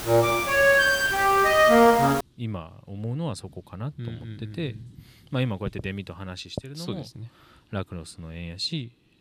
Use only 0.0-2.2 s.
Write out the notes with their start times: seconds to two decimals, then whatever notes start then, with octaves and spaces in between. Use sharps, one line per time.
0.04 A#2
0.23 D6
0.47 C#5
0.79 G6
1.12 G4
1.45 D#5
1.69 A#3
1.98 C#3